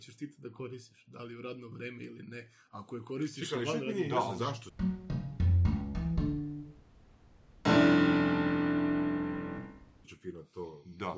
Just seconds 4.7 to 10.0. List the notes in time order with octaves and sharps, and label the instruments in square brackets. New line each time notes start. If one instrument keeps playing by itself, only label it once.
[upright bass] F#3
C#3
F2
C#2
E3
D3
[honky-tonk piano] F1 G2 C#4 D4 E4